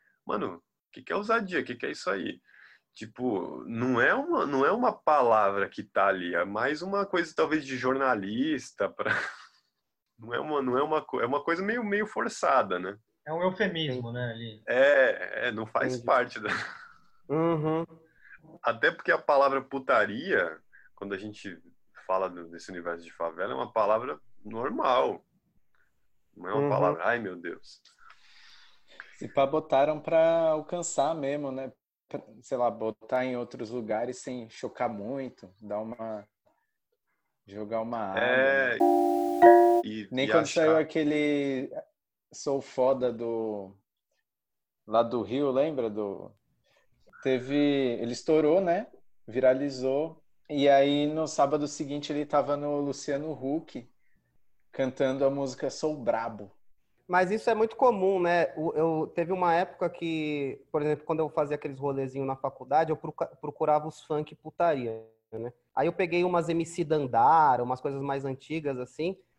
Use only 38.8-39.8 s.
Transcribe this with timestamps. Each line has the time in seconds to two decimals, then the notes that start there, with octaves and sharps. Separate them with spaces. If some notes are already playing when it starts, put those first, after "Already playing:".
Already playing: D4 F4 D5 F5 G5
39.42 F4 D5 F5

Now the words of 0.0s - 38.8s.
mano, o que, que é ousadia? O que, que é isso aí? Tipo, não é uma, não é uma palavra que tá ali, é mais uma coisa talvez de jornalista para não é uma não é uma é uma coisa meio meio forçada, né? É um eufemismo, né? Ali. É, é, não faz Entendi. parte da. Uhum. Até porque a palavra putaria, quando a gente fala desse universo de favela, é uma palavra normal. Não é uma uhum. palavra, ai meu Deus. Se pá, botaram para alcançar mesmo, né? Pra, sei lá, botar em outros lugares sem chocar muito, dar uma. jogar uma. É, né?